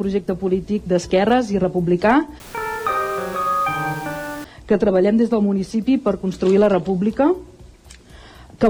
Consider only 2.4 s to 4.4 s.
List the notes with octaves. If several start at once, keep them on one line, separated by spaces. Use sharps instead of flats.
A4 A#4
G4 C5 D#5 G5 D#6
F#3
C#5 D#6
D3 D#3 G5
D4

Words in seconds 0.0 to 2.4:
projecte polític d'esquerres i republicà